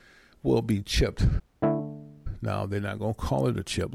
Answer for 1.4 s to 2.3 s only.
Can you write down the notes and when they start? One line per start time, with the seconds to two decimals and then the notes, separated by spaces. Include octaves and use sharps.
1.62 D3 A3 E4